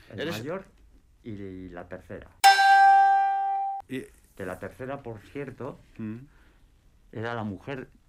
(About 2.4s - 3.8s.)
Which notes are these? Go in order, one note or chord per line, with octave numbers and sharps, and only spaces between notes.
G4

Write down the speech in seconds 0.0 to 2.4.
El Eres- mayor y la tercera.